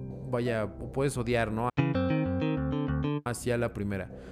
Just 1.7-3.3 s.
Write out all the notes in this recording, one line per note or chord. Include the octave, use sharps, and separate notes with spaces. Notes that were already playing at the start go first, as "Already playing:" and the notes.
C#3 E3
F#2 C4
D#3
F#2
D#3
D2
D3
D2
D3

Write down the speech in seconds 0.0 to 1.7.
vaya, puedes odiar, ¿no?